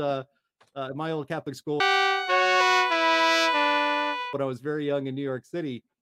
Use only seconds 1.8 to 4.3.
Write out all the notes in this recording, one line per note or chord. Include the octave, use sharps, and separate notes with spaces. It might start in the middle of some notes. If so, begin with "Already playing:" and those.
Already playing: G4 F#5
F#4 C#5
B4
E4
D4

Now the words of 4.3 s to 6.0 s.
when i was very young in new york city.